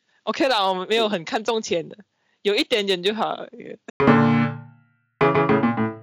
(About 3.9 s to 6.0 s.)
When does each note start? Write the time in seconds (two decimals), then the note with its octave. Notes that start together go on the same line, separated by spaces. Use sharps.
4.00 C#3
4.07 A#2 D3
5.21 C#3 E3
5.35 C#3 E3
5.49 A2 C#3
5.63 A#2
5.77 A2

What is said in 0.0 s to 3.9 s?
OK 啦，我们没有很看重钱的，有一点点就好。